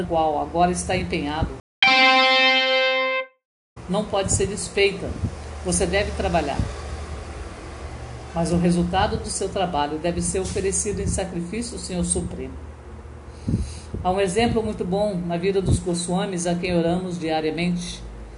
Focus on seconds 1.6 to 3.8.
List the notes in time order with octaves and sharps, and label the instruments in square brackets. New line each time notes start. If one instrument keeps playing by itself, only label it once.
[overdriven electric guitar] C5 G5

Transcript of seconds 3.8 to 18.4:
não pode ser desfeita. Você deve trabalhar. Mas o resultado do seu trabalho deve ser oferecido em sacrifício ao Senhor Supremo. Há um exemplo muito bom na vida dos Goswamis a quem oramos diariamente.